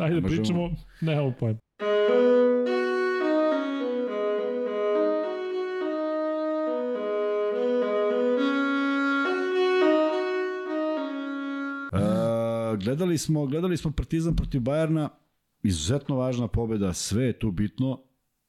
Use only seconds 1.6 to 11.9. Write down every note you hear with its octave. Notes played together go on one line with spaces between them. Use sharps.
G#3
B3
F#4
D#4
C#4
B3
G#3
B3
G#3
D#4
F#4
F#4
D#4
B3
G#3
B3
G#3
B3
C#4
F#4
F#4
D#4
F#4
D#4
C#4